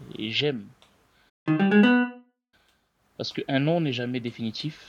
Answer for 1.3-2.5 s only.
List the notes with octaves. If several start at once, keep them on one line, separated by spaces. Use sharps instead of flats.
D#3
G3
G#3
B3